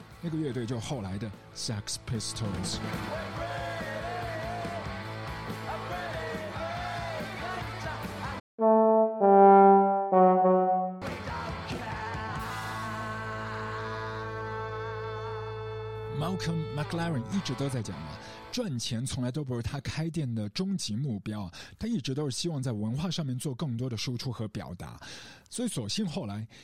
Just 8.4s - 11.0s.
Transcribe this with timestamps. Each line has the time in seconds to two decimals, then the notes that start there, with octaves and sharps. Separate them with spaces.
8.60 A3
9.21 G3
10.12 F#3
10.43 F#3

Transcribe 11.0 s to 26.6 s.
Malcolm McLaren 一直都在讲嘛。赚钱从来都不是他开店的终极目标，他一直都是希望在文化上面做更多的输出和表达，所以索性后来